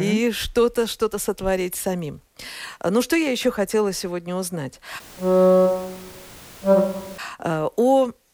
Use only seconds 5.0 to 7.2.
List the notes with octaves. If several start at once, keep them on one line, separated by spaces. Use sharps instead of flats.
F#3
G3
F#3